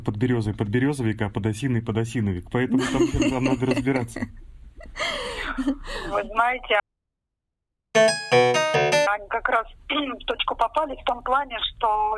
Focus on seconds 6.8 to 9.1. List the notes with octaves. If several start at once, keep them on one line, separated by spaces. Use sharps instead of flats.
A3
G#5
B2
D#4
D2
D4